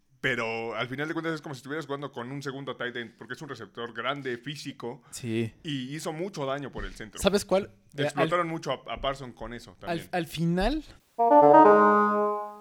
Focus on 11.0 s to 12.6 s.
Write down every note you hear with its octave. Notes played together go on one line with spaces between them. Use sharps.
A#3
D4
D3
D#4
G#3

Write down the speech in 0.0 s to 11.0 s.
pero al final de cuentas es como si estuvieras jugando con un segundo tight end, porque es un receptor grande, físico, Sí. y hizo mucho daño por el centro. ¿Sabes cuál? Al- Explotaron mucho a, a Parson con eso Al, también. al final,